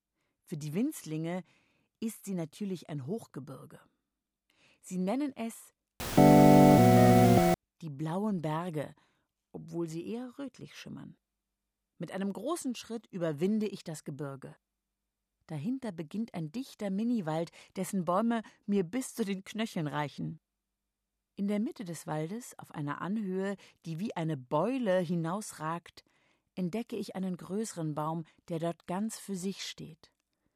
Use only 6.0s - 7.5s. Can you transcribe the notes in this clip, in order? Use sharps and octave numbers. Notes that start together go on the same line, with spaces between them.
D3 G3 B3 D4 E5 F#5
A#2 F#3 B3
D#5
E5
F5
F3 E5 F#5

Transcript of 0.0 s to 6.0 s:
Für die Winzlinge ist sie natürlich ein Hochgebirge. Sie nennen es